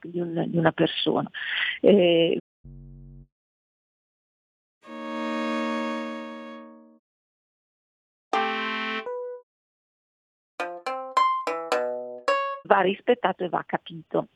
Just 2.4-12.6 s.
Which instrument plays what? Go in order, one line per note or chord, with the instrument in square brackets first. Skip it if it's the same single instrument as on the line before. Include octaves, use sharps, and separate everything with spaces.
[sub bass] F#1
[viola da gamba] A#3 D#4 C#5
[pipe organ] A3 C4 [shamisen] G4 [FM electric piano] A4 C6 G6
[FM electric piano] B4
[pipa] F3
C4
C6
E3
B2
C#5